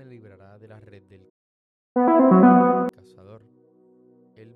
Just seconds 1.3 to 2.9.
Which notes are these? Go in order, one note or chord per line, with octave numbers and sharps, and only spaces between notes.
B3
E4
C4
F#3
B3